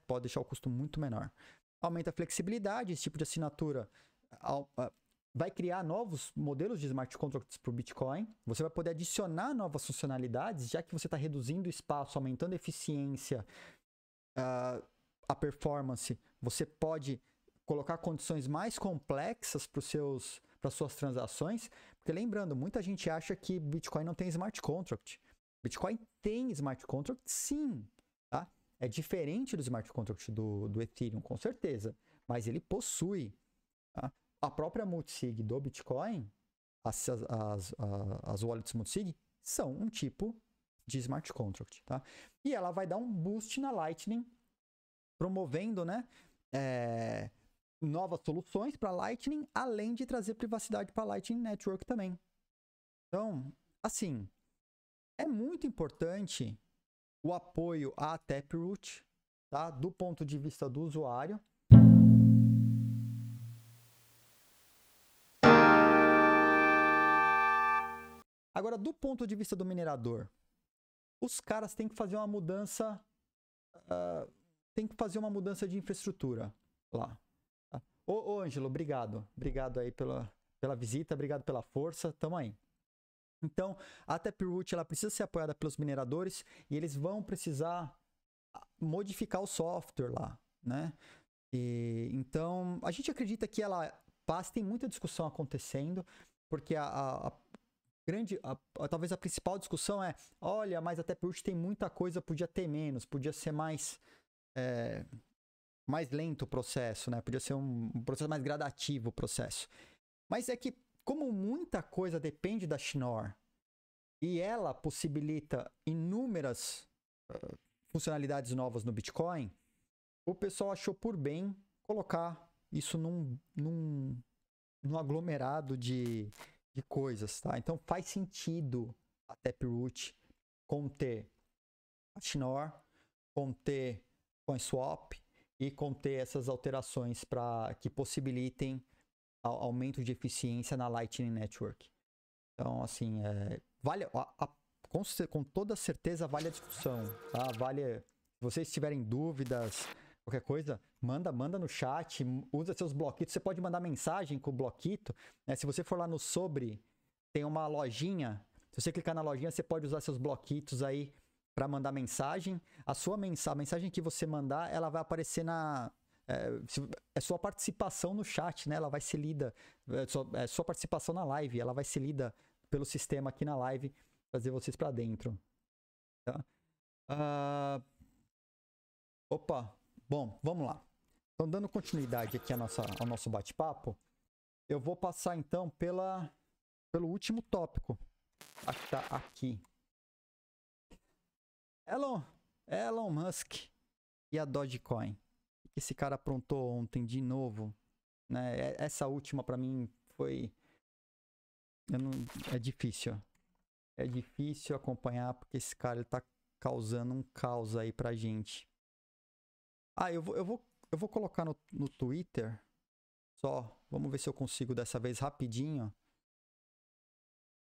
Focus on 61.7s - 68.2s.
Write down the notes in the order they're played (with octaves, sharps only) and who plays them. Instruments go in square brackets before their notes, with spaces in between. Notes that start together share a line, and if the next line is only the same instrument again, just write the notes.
[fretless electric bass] A#2 F3 A3 C4
[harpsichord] D#2 [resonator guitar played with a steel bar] D#3 G#3 D#4 [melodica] G5 A5 D6